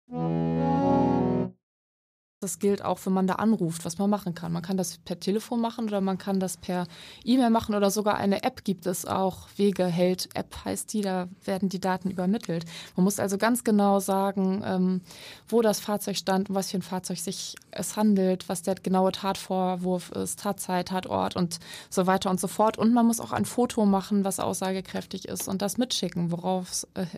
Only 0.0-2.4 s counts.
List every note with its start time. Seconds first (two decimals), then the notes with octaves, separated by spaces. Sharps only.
0.10 E2 E3 B3
0.55 C#4
0.78 E2 B2 F#3